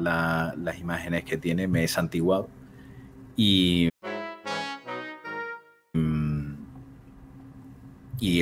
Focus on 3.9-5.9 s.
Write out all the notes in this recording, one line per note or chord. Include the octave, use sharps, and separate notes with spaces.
G#2 F#3 E4
G#2 E3 C#4
B2 F#3 D#4
G#2 D#3 F#3 A#4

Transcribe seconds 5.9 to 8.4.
mm, y